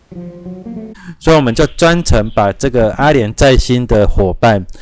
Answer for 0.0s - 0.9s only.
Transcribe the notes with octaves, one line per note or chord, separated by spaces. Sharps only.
F#3
F3
F#3
A#3
A3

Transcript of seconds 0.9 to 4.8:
所以我们就专程把这个阿联在新的伙伴